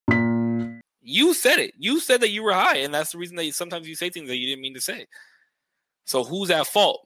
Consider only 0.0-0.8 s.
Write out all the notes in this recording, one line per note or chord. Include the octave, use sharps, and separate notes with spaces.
A#2 B6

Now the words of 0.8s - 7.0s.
You said it. You said that you were high, and that's the reason that you, sometimes you say things that you didn't mean to say. So who's at fault?